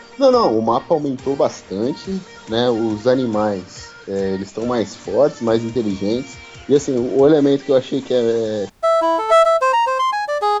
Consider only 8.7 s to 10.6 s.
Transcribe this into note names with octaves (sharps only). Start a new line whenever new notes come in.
E5
E4
A4
E5
E5
C5
A#5
C5
C6
G#5
D5
G#4